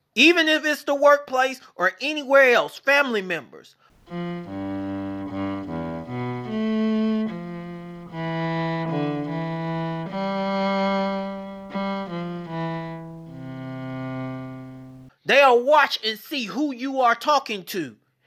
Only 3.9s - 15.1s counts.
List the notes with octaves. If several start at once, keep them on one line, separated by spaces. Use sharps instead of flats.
F3
G2
G2
E2
B2
A3
F3
E3
D3
E3
G3
G3
F3
E3
C3